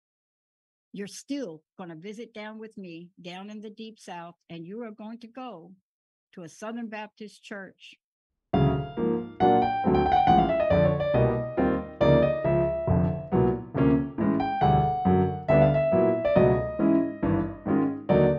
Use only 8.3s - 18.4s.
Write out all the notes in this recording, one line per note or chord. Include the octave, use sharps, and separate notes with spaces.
E1 D2 C#3 F#3 F5
G#2 F3 A#3
A#2 F#3 A#3 D4 F4 F#5
G5
D2 D3 F#3 A3 C4
G5
G5
F#5
G5
A1 A2 F3 G#3 F#5
F5
E5
D#5
F2 D3 F3 D5
C#5
D5
C2 B2 G3 A#3 D#5
D#2 D#3 G3 C4 F4
D2 C#3 F3 A#3 D#4 D5
D#5
C#2 C#3 F3 E5
F1 F2 D3
C2 A#2 F#3 B3
D2 C3 F3 A#3 C#4
A2 E3 G#3 C#4
G5
E1 D2 D3 G3 F#5
F#2 D3 F#3
D2 D3 G3 B3 D4 E5
F5
E5
A#2 F#3 B3 E4
D5
C#2 B2 F#3 A3 D#5
G#2 E3 G#3 C#4 E4
G#1 G2 E3
G#2 D#3 G#3 C#4 F4
D#2 D3 F#3 A#3 D#4 D5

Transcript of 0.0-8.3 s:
You're still going to visit down with me down in the deep south, and you are going to go to a Southern Baptist church.